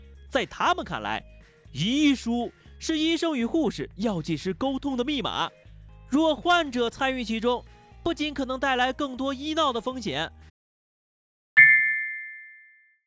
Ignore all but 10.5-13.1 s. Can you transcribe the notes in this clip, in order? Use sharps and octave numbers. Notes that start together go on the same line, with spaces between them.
A6 C7 C#7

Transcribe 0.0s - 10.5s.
在他们看来，医书是医生与护士、药剂师沟通的密码，若患者参与其中，不仅可能带来更多医闹的风险，